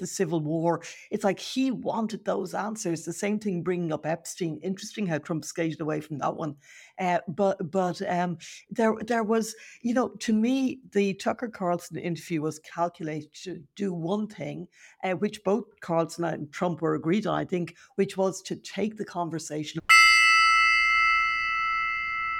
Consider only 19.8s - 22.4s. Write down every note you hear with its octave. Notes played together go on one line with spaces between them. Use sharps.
E6 B6 C7 E7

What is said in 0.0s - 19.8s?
the Civil War. It's like he wanted those answers. The same thing bringing up Epstein. Interesting how Trump skated away from that one. Uh, but but um, there there was, you know, to me, the Tucker Carlson interview was calculated to do one thing, uh, which both Carlson and Trump were agreed on, I think, which was to take the conversation